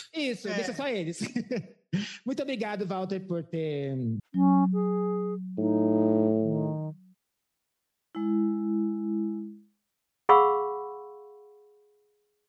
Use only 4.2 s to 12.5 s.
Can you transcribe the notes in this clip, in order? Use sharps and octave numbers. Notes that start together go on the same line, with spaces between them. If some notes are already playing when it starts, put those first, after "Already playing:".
F#3 C#4
G#4
A2 D#4
D#3
G#3 E4
G#4 F5 F#5 B5 C#6 E6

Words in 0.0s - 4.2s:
Isso, É. deixa só eles. Muito obrigado, Walter, por ter